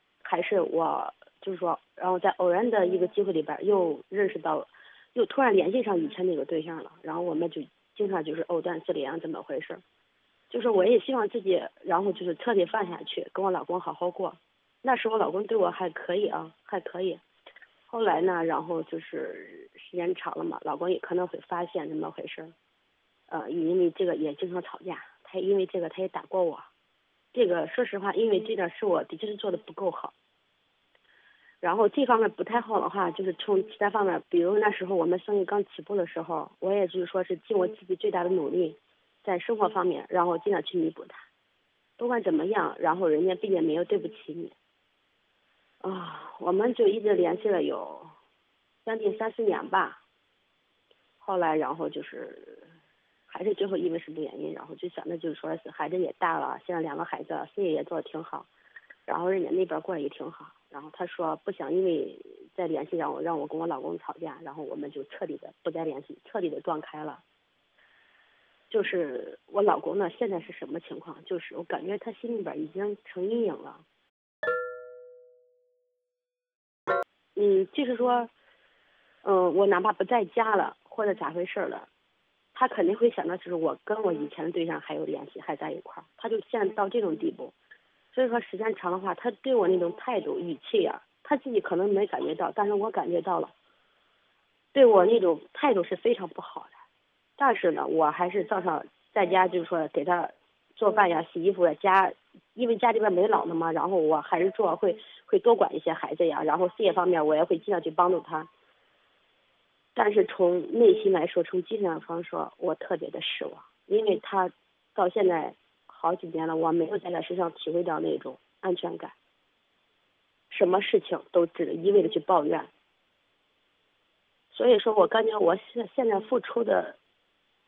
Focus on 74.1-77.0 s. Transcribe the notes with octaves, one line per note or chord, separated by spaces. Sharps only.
B4 D#5
F#4 G4 B4 C#5 F5